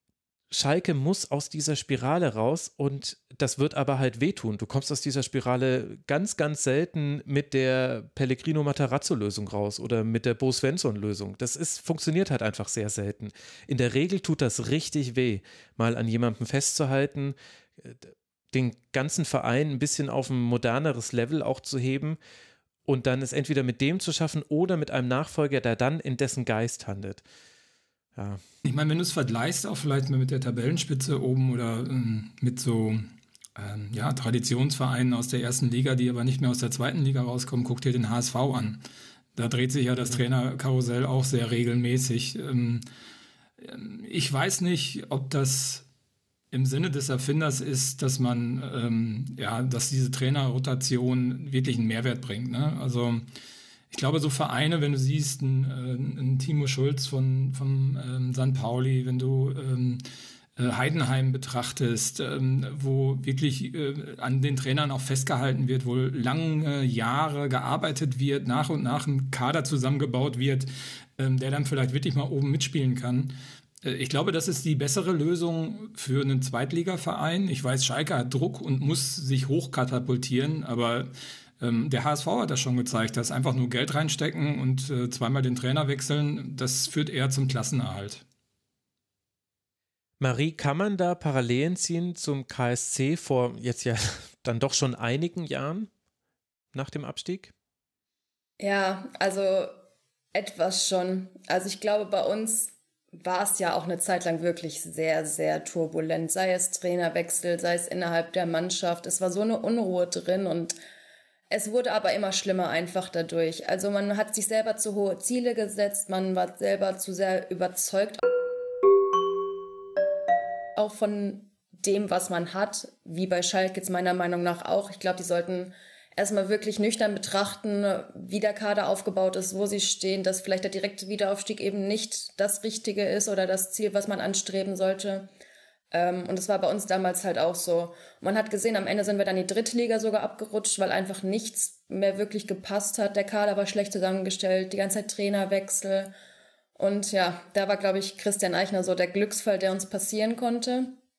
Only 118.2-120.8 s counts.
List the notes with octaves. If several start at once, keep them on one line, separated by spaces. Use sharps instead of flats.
B4
G4
C#6
D5
F5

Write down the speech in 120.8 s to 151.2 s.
auch von dem, was man hat, wie bei Schalke jetzt meiner Meinung nach auch. Ich glaube, die sollten erstmal wirklich nüchtern betrachten, wie der Kader aufgebaut ist, wo sie stehen, dass vielleicht der direkte Wiederaufstieg eben nicht das Richtige ist oder das Ziel, was man anstreben sollte. Ähm, und das war bei uns damals halt auch so. Man hat gesehen, am Ende sind wir dann die dritte Liga sogar abgerutscht, weil einfach nichts mehr wirklich gepasst hat. Der Kader war schlecht zusammengestellt, die ganze Zeit Trainerwechsel. Und ja, da war, glaube ich, Christian Eichner so der Glücksfall, der uns passieren konnte.